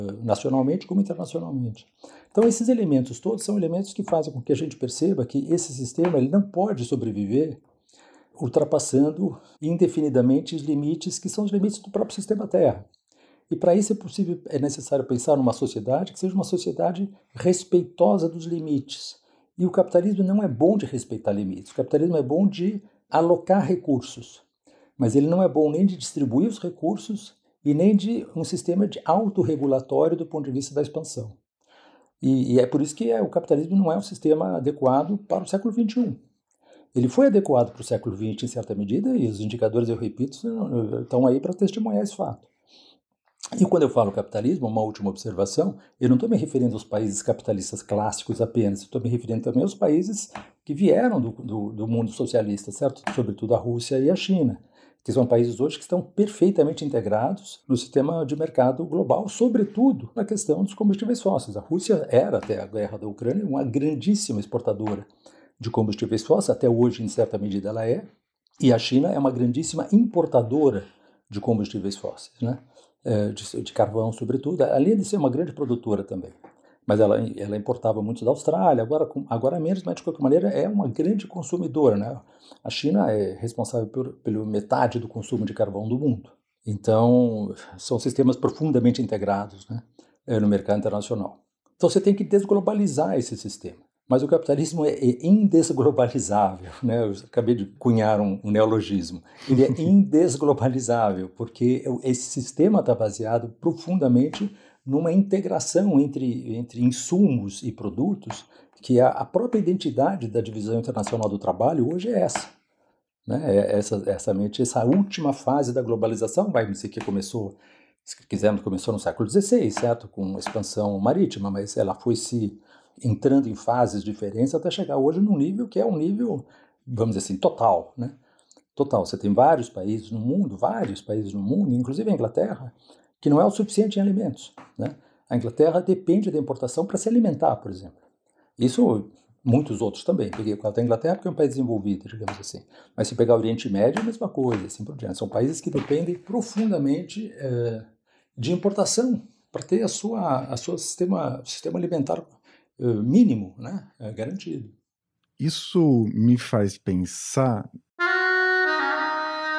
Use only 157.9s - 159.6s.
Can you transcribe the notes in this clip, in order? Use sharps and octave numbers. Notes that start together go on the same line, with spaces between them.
F4
F#4
D#4
C#4
D#4